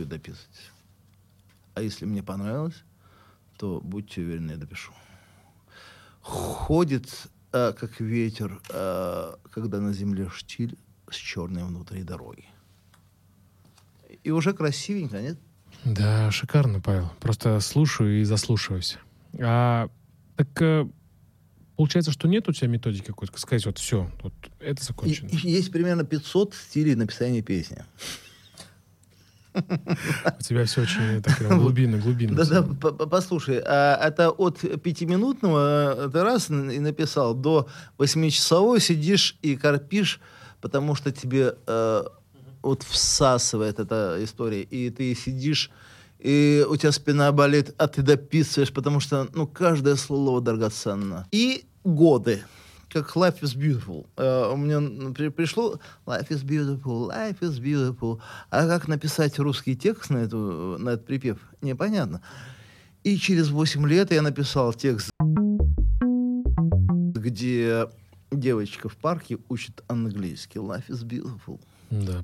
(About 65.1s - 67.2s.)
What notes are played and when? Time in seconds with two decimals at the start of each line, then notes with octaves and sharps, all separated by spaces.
65.20 D#3
65.37 G#3
65.60 D2
65.78 G1
66.01 B3
66.46 B1
66.58 E3
66.72 F#2
66.89 F3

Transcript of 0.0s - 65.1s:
дописывать. А если мне понравилось, то будьте уверены, я допишу. Ходит, э, как ветер, э, когда на земле штиль с черной внутри дороги. И уже красивенько, нет? Да, шикарно, Павел. Просто слушаю и заслушиваюсь. А так э, получается, что нет у тебя методики какой-то, сказать, вот все, вот это закончено. И- есть примерно 500 стилей написания песни. У тебя все очень так прям глубинно, глубинно. По- по- послушай, а это от пятиминутного э, ты раз и написал, до восьмичасовой сидишь и корпишь, потому что тебе э, вот всасывает эта история, и ты сидишь, и у тебя спина болит, а ты дописываешь, потому что, ну, каждое слово драгоценно. И годы. Как Life is Beautiful. Э, у меня при- пришло Life is Beautiful, Life is Beautiful. А как написать русский текст на, эту, на этот припев, непонятно. И через 8 лет я написал текст,